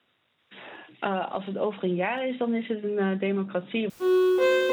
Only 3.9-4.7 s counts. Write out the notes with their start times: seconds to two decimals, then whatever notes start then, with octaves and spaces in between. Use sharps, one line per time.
4.01 F#4
4.40 C5